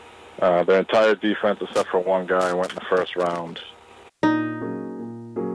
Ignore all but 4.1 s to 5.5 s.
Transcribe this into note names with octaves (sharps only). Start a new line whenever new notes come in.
A#2 D#4
F#3 A#3 C#4 G#4
A#2
F#3 A#3 C#4 G#4